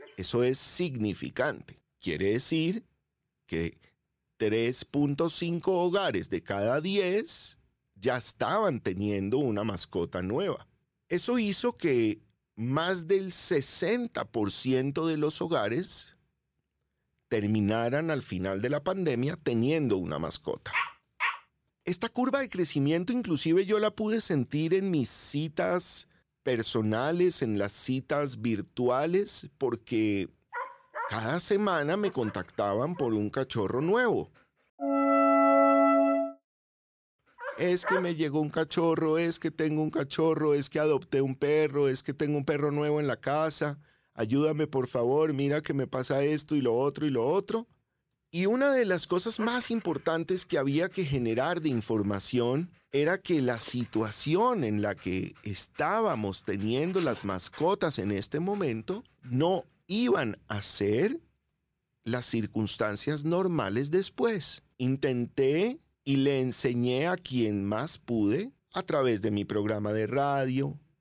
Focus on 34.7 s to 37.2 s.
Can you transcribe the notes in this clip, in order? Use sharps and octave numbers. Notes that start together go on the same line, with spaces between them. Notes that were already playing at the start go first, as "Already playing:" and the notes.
C#4 E5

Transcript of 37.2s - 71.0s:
es que me llegó un cachorro, es que tengo un cachorro, es que adopté un perro, es que tengo un perro nuevo en la casa, ayúdame por favor, mira que me pasa esto y lo otro y lo otro. Y una de las cosas más importantes que había que generar de información era que la situación en la que estábamos teniendo las mascotas en este momento no iban a ser las circunstancias normales después. Intenté y le enseñé a quien más pude a través de mi programa de radio,